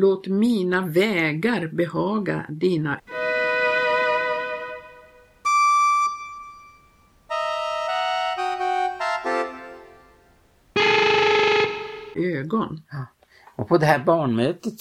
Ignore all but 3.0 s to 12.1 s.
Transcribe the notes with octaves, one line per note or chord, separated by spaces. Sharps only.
B4 D#5
D6
D#5 E5 A#5
E5 F#5 A#5
F#4 G5 D#6
F#4 G5
E5 F5 A5 A#5 C6
C4 F4 G4 A4 A5
G#4 A4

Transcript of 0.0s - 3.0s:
låt mina vägar behaga dina